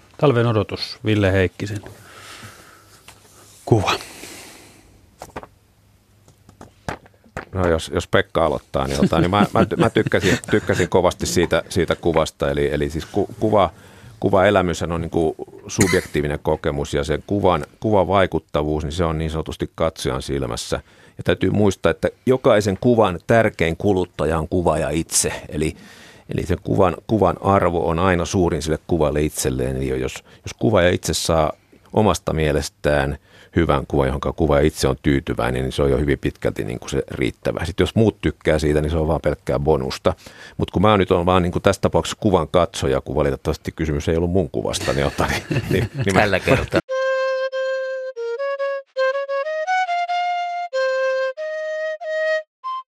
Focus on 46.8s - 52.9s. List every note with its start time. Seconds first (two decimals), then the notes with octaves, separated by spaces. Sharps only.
46.89 C5
47.52 C5
48.16 A#4
48.38 C#5
48.58 C#5
48.97 C5
49.13 C#5
49.28 C#5
49.44 D#5
49.66 F#5
49.87 F5
50.08 F5
50.73 C5
51.37 D#5
52.00 F5
52.04 D#5
52.64 C6